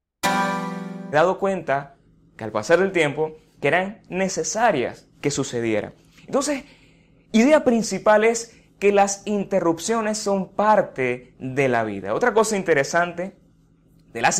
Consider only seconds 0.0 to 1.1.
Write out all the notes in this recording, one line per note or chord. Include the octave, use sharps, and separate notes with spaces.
F3 G3 B3 F#4 G4 D5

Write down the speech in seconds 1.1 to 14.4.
he dado cuenta que al pasar del tiempo que eran necesarias que sucediera. Entonces, idea principal es que las interrupciones son parte de la vida. Otra cosa interesante de las